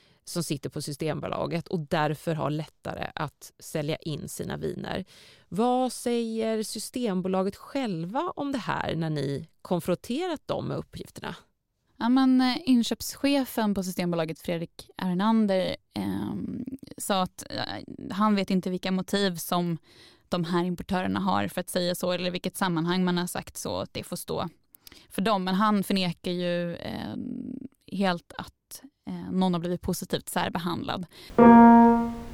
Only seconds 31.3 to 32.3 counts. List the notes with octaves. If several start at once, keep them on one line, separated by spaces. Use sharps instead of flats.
A#3